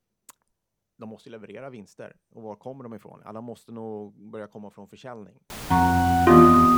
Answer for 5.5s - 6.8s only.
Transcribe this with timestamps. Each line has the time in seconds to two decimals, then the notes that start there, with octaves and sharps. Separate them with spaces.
5.71 F2 F#5 A#5 C#6
6.27 E3 B3 F4 G4 D#5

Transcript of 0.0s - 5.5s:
de måste leverera vinster. Och var kommer de ifrån? De måste nog börja komma från försäljning.